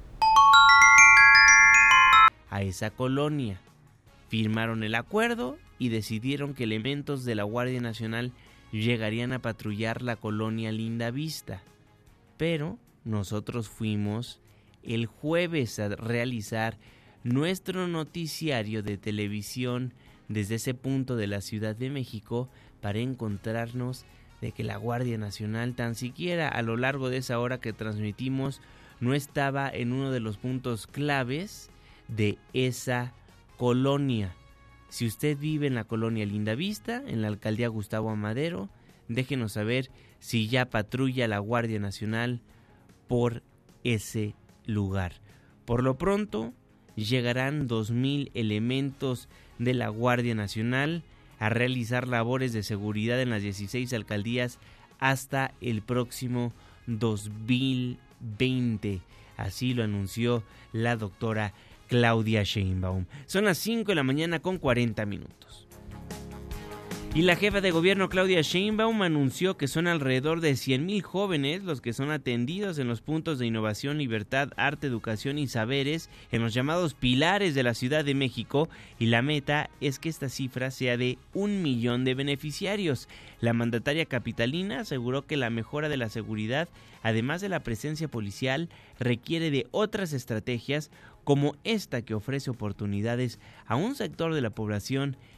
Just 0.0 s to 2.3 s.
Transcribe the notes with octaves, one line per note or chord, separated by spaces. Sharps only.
A5
C#6
F6
B6
C7
D7
G#6
A6
C7
D#7
C6
E6